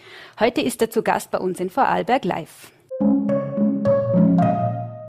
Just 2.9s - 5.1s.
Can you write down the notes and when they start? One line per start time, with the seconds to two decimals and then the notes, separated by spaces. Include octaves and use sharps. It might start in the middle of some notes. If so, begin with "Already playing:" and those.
Already playing: C5
3.00 G#3 C#4
3.28 C#3 C#5
3.57 G#3 C#4
3.85 A#2 C#5
4.14 F3 G#3 C#4
4.38 F5
4.42 A#2 D#5